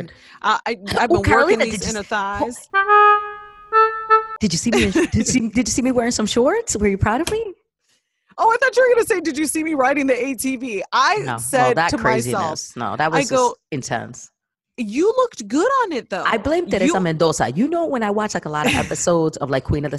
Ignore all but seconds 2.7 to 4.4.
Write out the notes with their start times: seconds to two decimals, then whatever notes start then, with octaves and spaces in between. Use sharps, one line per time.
2.75 G4
2.87 G#4
3.73 A4
4.10 A4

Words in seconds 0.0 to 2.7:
in- Uh, I, I've Oh, been Carolina, working these inner oh, thighs.